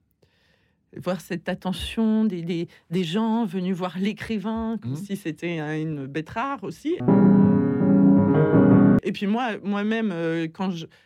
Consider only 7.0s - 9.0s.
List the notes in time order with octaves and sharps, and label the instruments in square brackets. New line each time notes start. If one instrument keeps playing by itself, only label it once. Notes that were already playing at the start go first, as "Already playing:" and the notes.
Already playing: [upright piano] B2
[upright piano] C#3 [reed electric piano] E3 G3 C#4
[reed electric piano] G#2
E3 G3 C#4
[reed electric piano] G#2 [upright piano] C#3
[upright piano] C#3
D#3
[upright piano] B2 [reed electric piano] E3 G3 C#4
[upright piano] B2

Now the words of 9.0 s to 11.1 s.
Et puis moi, moi-même, euh, quand je,